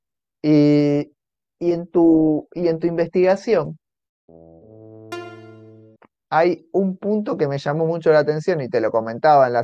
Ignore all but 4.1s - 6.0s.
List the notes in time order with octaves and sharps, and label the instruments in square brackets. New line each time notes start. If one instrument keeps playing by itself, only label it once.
[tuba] E2
A2
[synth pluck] F4